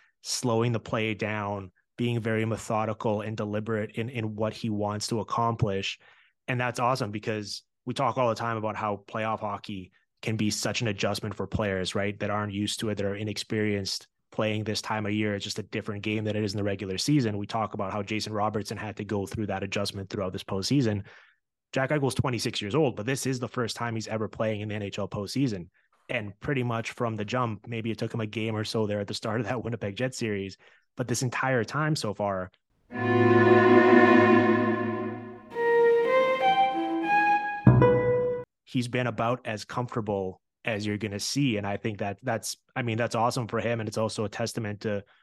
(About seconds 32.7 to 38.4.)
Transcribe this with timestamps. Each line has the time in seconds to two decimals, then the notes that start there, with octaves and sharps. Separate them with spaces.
32.92 A2 B3 D#4 F4 F#4
35.54 A#4
36.08 C5
36.44 G5
36.73 E4
37.04 G#5
37.67 B1
37.82 B4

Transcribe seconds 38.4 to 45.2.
he's been about as comfortable as you're going to see. And I think that that's, I mean, that's awesome for him. And it's also a testament to